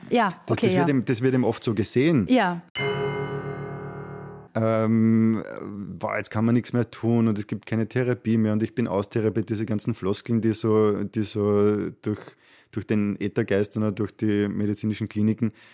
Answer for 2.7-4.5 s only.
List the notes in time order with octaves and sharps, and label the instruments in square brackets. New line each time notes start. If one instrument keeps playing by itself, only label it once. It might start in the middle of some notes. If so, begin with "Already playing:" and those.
[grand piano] D1 C#3 C7 F#7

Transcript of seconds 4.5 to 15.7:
Ähm, boah, jetzt kann man nichts mehr tun und es gibt keine Therapie mehr und ich bin austherapiert, diese ganzen Floskeln, die so, die so durch durch den Äthergeist oder durch die medizinischen Kliniken,